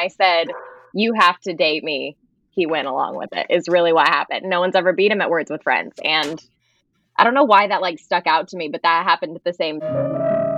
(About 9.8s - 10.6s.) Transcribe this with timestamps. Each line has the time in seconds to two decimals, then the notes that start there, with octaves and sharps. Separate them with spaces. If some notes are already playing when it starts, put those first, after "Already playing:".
Already playing: E3 D#5
9.88 C#3
9.95 D5
10.09 E3 E5
10.23 D#5
10.29 G3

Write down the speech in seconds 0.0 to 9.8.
I said, You have to date me, he went along with it, is really what happened. No one's ever beat him at Words with Friends. And I don't know why that like stuck out to me, but that happened the same